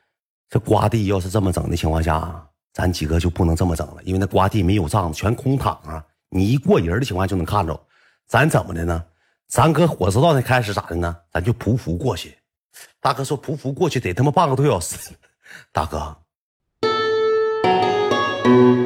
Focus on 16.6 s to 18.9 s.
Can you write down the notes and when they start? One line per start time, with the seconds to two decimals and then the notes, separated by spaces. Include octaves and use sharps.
16.83 A4
17.64 F#3
17.82 G#4
18.11 C#5
18.45 B2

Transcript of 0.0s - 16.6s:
这瓜地要是这么整的情况下，咱几个就不能这么整了，因为那瓜地没有帐，全空躺啊。你一过人的情况下就能看着。咱怎么的呢？咱搁火车道那开始咋的呢？咱就匍匐过去。大哥说匍匐过去得他妈半个多小时。大哥，